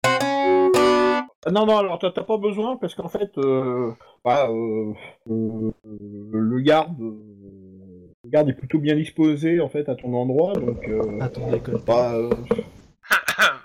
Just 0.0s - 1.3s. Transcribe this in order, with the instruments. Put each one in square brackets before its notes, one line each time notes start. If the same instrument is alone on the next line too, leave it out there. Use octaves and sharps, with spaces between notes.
[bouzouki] C4 F#4
C#4
[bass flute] F#4
[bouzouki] B3 D4